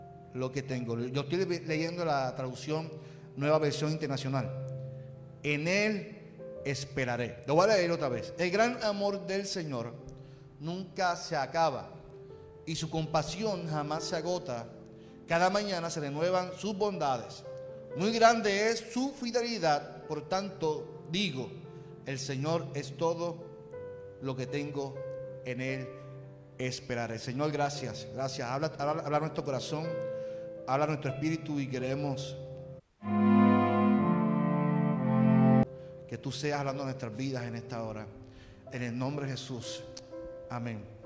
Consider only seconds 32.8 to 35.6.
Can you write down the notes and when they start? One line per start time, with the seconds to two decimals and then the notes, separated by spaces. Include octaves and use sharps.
33.04 G#2 G#3 B3 F4
34.02 D3 F3 A3
35.00 C3 F3 A3